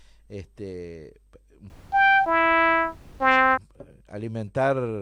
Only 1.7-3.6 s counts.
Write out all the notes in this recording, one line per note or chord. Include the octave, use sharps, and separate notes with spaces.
G5
E4
C4